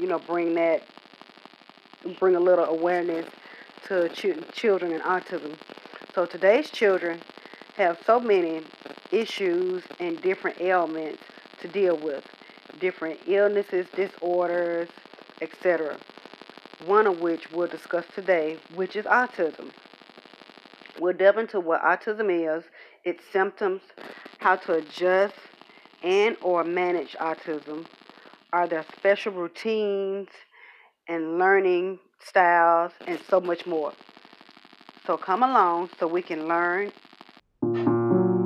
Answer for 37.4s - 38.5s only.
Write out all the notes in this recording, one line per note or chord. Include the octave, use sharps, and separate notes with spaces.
A#2
A#2
F#3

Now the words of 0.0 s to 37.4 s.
you know bring that bring a little awareness to ch- children and autism. So today's children have so many issues and different ailments to deal with, different illnesses, disorders, etc. One of which we'll discuss today, which is autism. We'll delve into what autism is, its symptoms, how to adjust and or manage autism, are there special routines and learning styles and so much more. So come along so we can learn